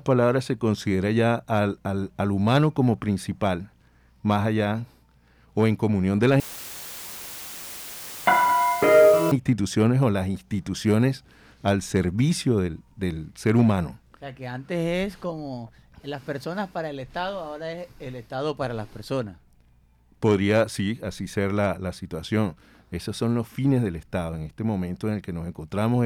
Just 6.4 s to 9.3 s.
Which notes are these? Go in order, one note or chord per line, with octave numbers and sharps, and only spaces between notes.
F5 B5 F#6
G#4 A#4 D#5
E3